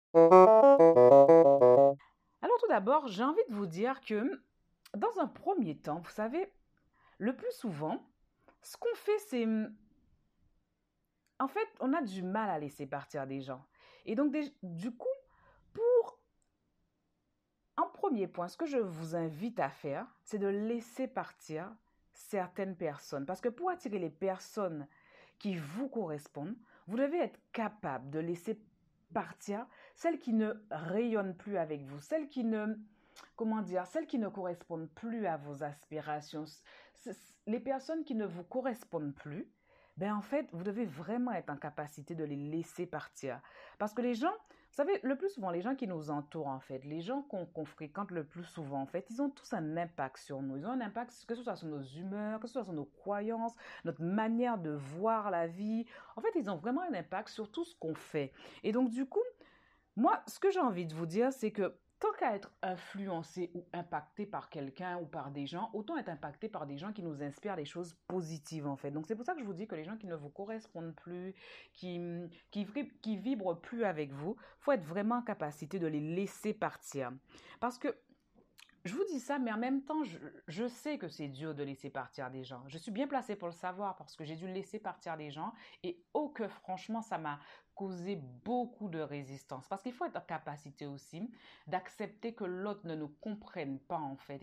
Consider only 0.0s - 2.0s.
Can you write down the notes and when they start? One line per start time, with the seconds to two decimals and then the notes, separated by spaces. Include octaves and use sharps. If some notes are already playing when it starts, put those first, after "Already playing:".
0.15 E3
0.31 F#3
0.46 A3
0.62 C#4
0.79 E3
0.95 B2
1.11 C#3
1.28 E3
1.44 C#3
1.61 B2
1.77 C#3